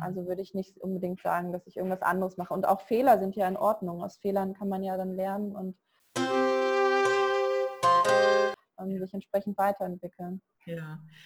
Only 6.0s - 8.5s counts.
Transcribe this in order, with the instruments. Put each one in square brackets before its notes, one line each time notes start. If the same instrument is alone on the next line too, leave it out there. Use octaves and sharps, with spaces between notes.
[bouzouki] C4 C5 [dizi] F4
[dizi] G4
[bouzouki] C5
[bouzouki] F3 F4 [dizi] C6
[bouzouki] G#3 G4 [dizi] C5